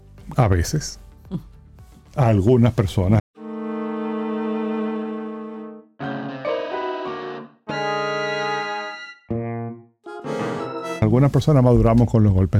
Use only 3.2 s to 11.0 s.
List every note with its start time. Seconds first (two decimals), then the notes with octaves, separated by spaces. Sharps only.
3.40 D#3 A3
6.00 D2 A2 C#3 F#5 G6
6.28 C3
6.45 D#4 E4 A#4 C5 D5 C#7 F7
6.72 F#4 G4 B4
7.05 D3 A#3 C#6 D6
7.69 D3 G#3 D#4 G#5 F6 B6
9.30 A#2
10.06 F4 G#4
10.24 D3 F3 A3 A#3 C4 C#4 G#4
10.39 D#2 G#2 B2 D3 E3 G#3
10.59 C3 E4 A#4 E6
10.81 F3 E5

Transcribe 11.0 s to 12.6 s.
Algunas personas maduramos con los golpes.